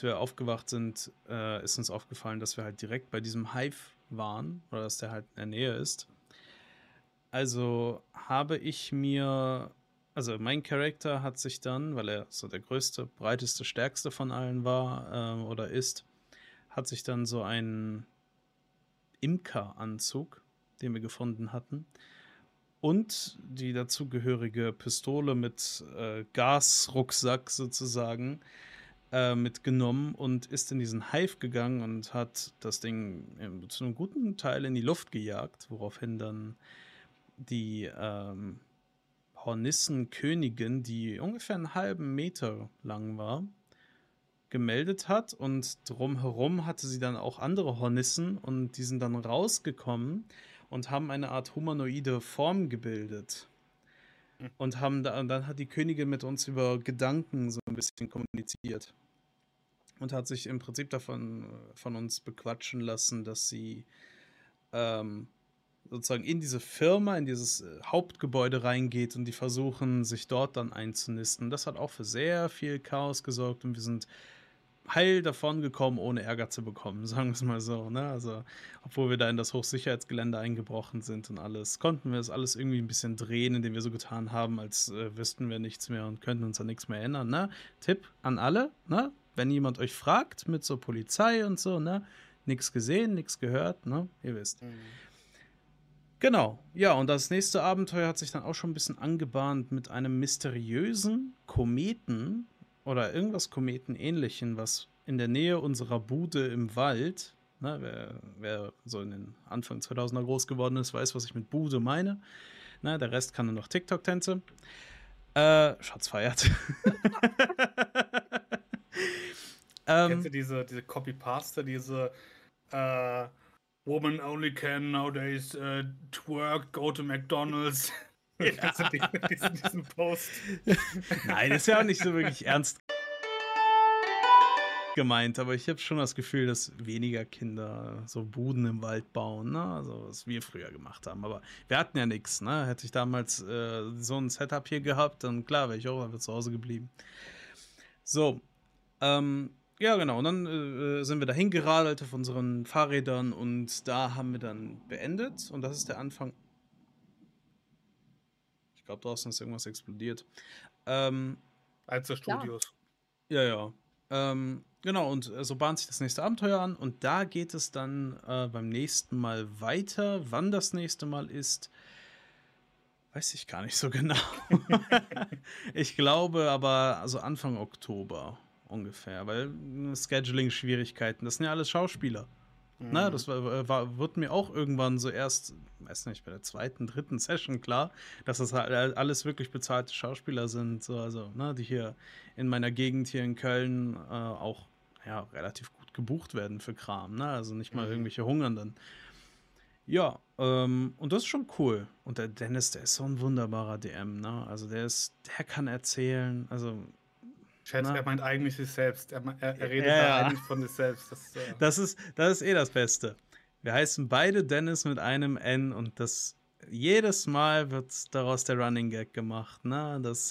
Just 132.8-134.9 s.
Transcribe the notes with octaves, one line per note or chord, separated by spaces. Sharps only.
D5
A4
A4
A4
F#4
G4
B4
C5
D5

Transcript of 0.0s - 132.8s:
wir aufgewacht sind, äh, ist uns aufgefallen, dass wir halt direkt bei diesem Hive waren oder dass der halt in der Nähe ist. Also habe ich mir also mein Charakter hat sich dann, weil er so der größte, breiteste, stärkste von allen war äh, oder ist, hat sich dann so einen Imker-Anzug, den wir gefunden hatten, und die dazugehörige Pistole mit äh, Gasrucksack sozusagen äh, mitgenommen und ist in diesen Hive gegangen und hat das Ding zu einem guten Teil in die Luft gejagt, woraufhin dann die ähm, Hornissenkönigin, die ungefähr einen halben Meter lang war, gemeldet hat und drumherum hatte sie dann auch andere Hornissen und die sind dann rausgekommen und haben eine Art humanoide Form gebildet. Und haben da, dann hat die Königin mit uns über Gedanken so ein bisschen kommuniziert. Und hat sich im Prinzip davon von uns bequatschen lassen, dass sie ähm, sozusagen in diese Firma, in dieses äh, Hauptgebäude reingeht und die versuchen, sich dort dann einzunisten. Das hat auch für sehr viel Chaos gesorgt und wir sind heil davon gekommen, ohne Ärger zu bekommen, sagen wir es mal so. Ne? Also, obwohl wir da in das Hochsicherheitsgelände eingebrochen sind und alles, konnten wir das alles irgendwie ein bisschen drehen, indem wir so getan haben, als äh, wüssten wir nichts mehr und könnten uns an nichts mehr erinnern. Ne? Tipp an alle, ne? wenn jemand euch fragt mit so Polizei und so, ne? nichts gesehen, nichts gehört, ne? ihr wisst. Mhm. Genau, ja, und das nächste Abenteuer hat sich dann auch schon ein bisschen angebahnt mit einem mysteriösen Kometen, oder irgendwas Kometenähnlichen, was in der Nähe unserer Bude im Wald, ne, wer, wer, so in den Anfang 2000er groß geworden ist, weiß, was ich mit Bude meine. Ne, der Rest kann nur noch TikTok-Tänze. Äh, Schatz feiert. ähm, Kennst du diese, diese Copy-Paste, diese äh, Woman only can nowadays uh, twerk, go to McDonald's? Also diesen, diesen Post. Nein, das ist ja auch nicht so wirklich ernst